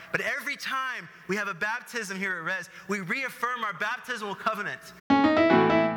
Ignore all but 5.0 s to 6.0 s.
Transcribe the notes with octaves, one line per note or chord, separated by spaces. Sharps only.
C#4
D#4
E4
A2 E3 F#4
E4